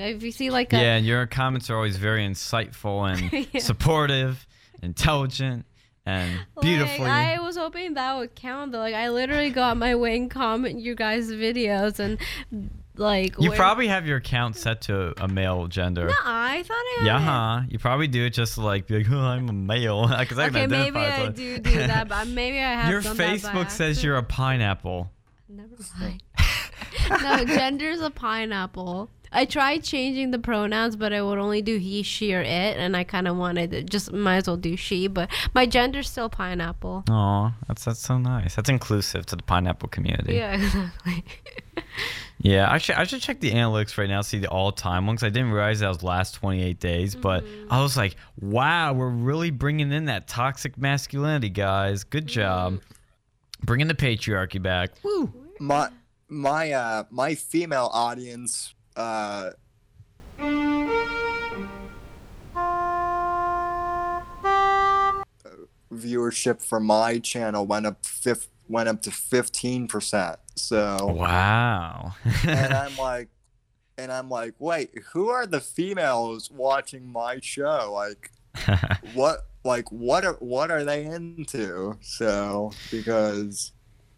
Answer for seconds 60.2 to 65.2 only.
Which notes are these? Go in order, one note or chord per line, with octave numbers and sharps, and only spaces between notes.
D4
A#4
G3
F4
G4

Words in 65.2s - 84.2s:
viewership for my channel went up fif- went up to 15% so Wow. and i'm like and i'm like wait who are the females watching my show? Like what like what are what are they into? So because